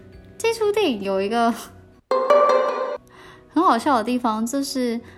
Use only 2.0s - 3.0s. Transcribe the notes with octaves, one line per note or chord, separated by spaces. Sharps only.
C5
D5
C5
B4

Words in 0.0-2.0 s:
这出电影有一个